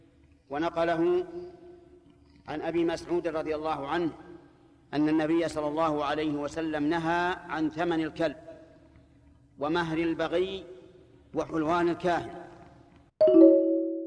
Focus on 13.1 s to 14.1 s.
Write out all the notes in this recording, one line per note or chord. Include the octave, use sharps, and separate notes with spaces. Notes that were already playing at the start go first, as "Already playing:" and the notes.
D#5
F#4
E4
C#5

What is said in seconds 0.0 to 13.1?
ونقله عن أبي مسعود رضي الله عنه أن النبي صلى الله عليه وسلم نهى عن ثمن الكلب. ومهر البغي وحلوان الكاهن.